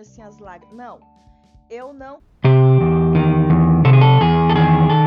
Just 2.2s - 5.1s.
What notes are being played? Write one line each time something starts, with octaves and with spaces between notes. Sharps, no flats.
C3 G4
E2
D#3
E2
C3 A4
G#4
A4
E2 G#4
A4
D#3 G#4
A4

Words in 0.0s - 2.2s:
assim, as lágrimas. Não. Eu não